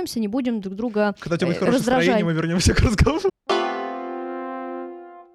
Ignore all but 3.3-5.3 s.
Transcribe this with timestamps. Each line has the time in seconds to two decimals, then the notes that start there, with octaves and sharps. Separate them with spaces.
3.49 A3 B3 C4 F4 G4 B4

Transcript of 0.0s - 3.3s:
не будем друг друга Когда у тебя будет э, хорошее раздражать. мы вернемся к разговору.